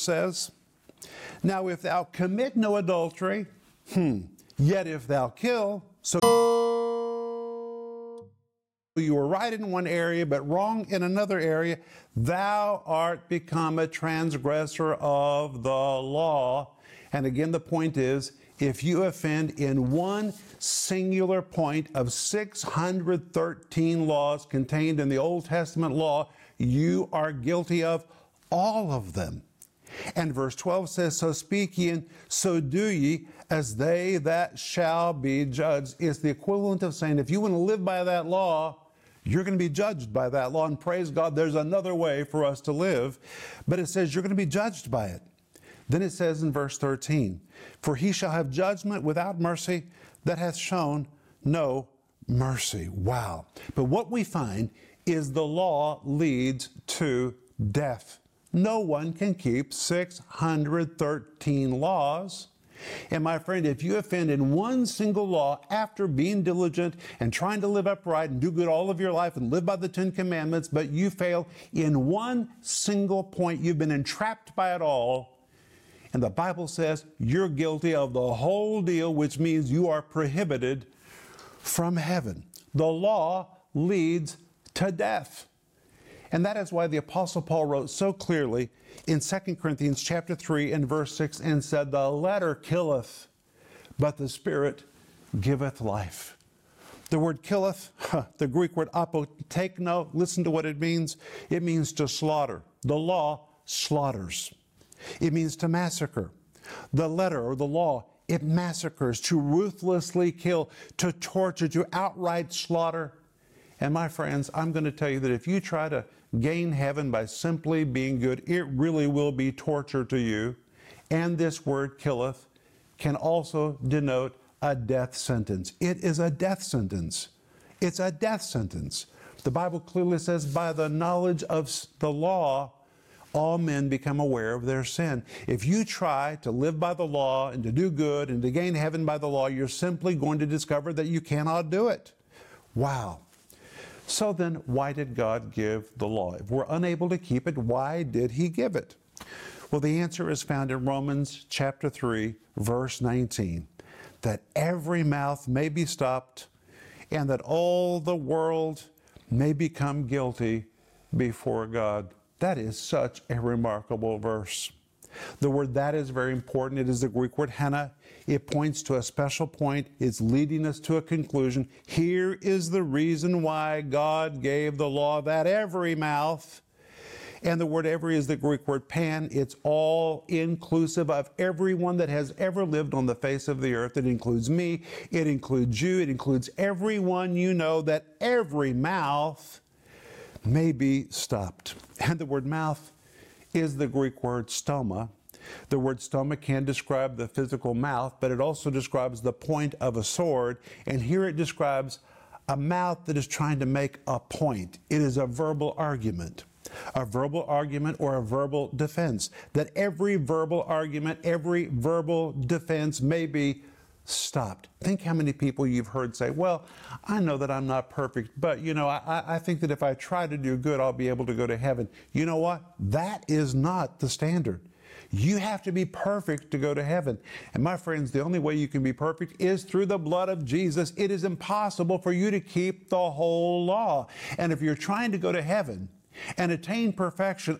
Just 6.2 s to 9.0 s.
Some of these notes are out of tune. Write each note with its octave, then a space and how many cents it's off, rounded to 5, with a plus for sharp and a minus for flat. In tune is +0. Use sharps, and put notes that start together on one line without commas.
A#3 +0 B5 +10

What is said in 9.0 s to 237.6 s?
you were right in one area, but wrong in another area. Thou art become a transgressor of the law. And again, the point is if you offend in one singular point of 613 laws contained in the Old Testament law, you are guilty of all of them. And verse 12 says, So speak ye and so do ye as they that shall be judged. It's the equivalent of saying, if you want to live by that law, you're going to be judged by that law. And praise God, there's another way for us to live. But it says you're going to be judged by it. Then it says in verse 13, For he shall have judgment without mercy that hath shown no mercy. Wow. But what we find is the law leads to death. No one can keep 613 laws. And my friend, if you offend in one single law after being diligent and trying to live upright and do good all of your life and live by the Ten Commandments, but you fail in one single point, you've been entrapped by it all. And the Bible says you're guilty of the whole deal, which means you are prohibited from heaven. The law leads to death. And that is why the apostle Paul wrote so clearly in 2 Corinthians chapter 3 and verse 6 and said, "The letter killeth, but the spirit giveth life." The word killeth, the Greek word apokteino, listen to what it means. It means to slaughter. The law slaughters. It means to massacre. The letter or the law, it massacres, to ruthlessly kill, to torture, to outright slaughter. And my friends, I'm going to tell you that if you try to gain heaven by simply being good, it really will be torture to you. And this word killeth can also denote a death sentence. It is a death sentence. It's a death sentence. The Bible clearly says, by the knowledge of the law, all men become aware of their sin. If you try to live by the law and to do good and to gain heaven by the law, you're simply going to discover that you cannot do it. Wow. So then, why did God give the law? If we're unable to keep it, why did He give it? Well, the answer is found in Romans chapter 3, verse 19 that every mouth may be stopped and that all the world may become guilty before God. That is such a remarkable verse. The word that is very important. It is the Greek word hina. It points to a special point. It's leading us to a conclusion. Here is the reason why God gave the law that every mouth, and the word every is the Greek word pan. It's all inclusive of everyone that has ever lived on the face of the earth. It includes me, it includes you, it includes everyone you know, that every mouth may be stopped. And the word mouth is the Greek word stoma. The word stoma can describe the physical mouth, but it also describes the point of a sword. And here it describes a mouth that is trying to make a point. It is a verbal argument. A verbal argument or a verbal defense. That every verbal argument, every verbal defense may be stopped. Think how many people you've heard say, Well, I know that I'm not perfect, but you know, I, I, think that if I try to do good, I'll be able to go to heaven. You know what? That is not the standard. You have to be perfect to go to heaven. And my friends, the only way you can be perfect is through the blood of Jesus. It is impossible for you to keep the whole law. And if you're trying to go to heaven, and attain perfection